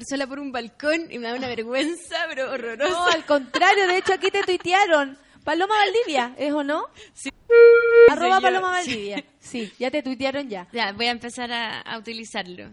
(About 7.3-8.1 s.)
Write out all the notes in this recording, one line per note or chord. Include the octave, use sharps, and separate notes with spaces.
A#4
A#4